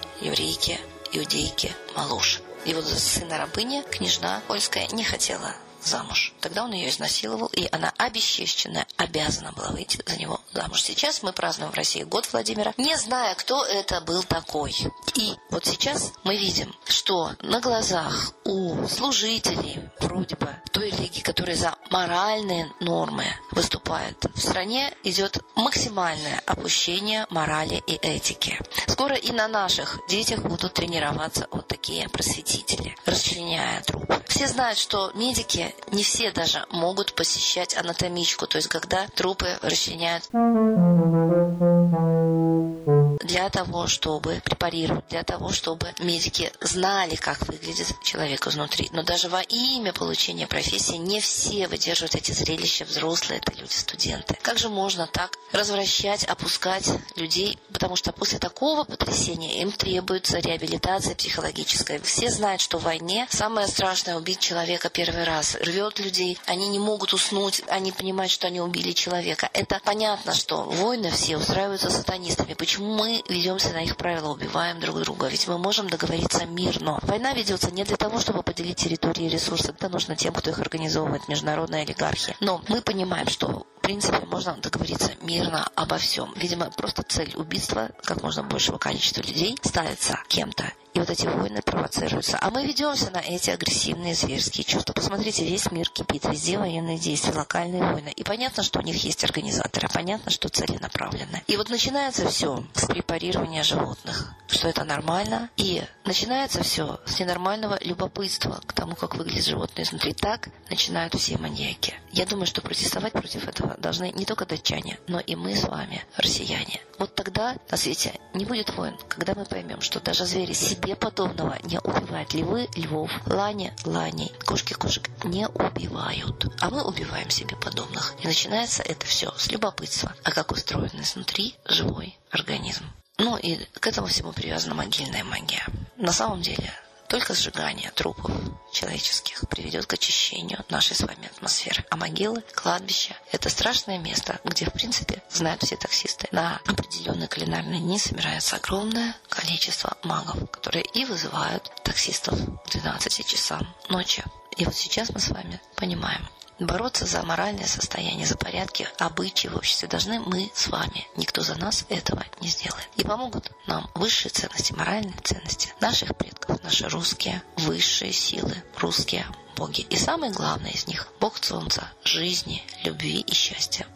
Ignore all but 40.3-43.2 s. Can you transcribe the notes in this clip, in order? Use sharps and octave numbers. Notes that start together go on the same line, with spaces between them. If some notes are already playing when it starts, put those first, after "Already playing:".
A#3
A3
F3
E3
E3
F3
F3
E3
D3